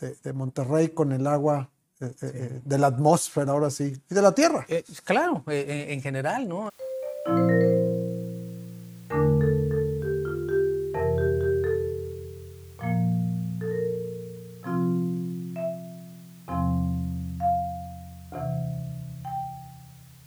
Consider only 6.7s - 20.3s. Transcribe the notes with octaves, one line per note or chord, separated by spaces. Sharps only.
C5
D5
A#2 F3 C4 E4 D5
C5
A#4
C5
E2 D3 A3 D4 A#4
A4
A4
G4
F4
G4
F2 C3 E3 A#4
G4
G4
A4
A#2 F3 A#3
A4
A#4
C3 F3 C4 F4
E5
E2 C3 F3 C4
F5
D2 C3 E3
G5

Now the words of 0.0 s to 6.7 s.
Monterrey con el agua, eh, eh, eh, de la atmósfera ahora sí, y de la tierra? claro, en general, ¿no?